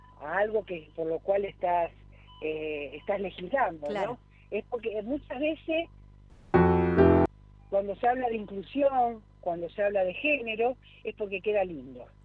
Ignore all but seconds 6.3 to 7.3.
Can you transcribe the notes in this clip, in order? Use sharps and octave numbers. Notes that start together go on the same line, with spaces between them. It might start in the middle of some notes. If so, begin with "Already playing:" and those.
F2 F#4
F1 G4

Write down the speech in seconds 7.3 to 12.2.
cuando se habla de inclusión, cuando se habla de género, es porque queda lindo